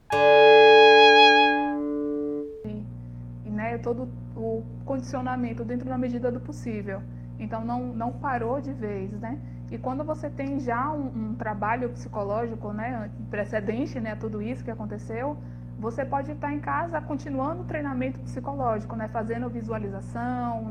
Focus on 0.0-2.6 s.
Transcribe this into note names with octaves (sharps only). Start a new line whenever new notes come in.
D3 G#5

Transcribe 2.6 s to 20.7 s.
e, e né, todo o condicionamento dentro da medida do possível. Então não, não parou de vez, né? E quando você tem já um, um trabalho psicológico, né, precedente, né, tudo isso que aconteceu, você pode estar em casa continuando o treinamento psicológico, né? Fazendo visualização,